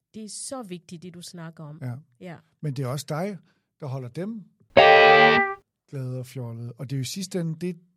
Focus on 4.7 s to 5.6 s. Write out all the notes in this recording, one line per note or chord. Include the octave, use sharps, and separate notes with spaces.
A#3 G4 A4 C#5 D#5 F5 G5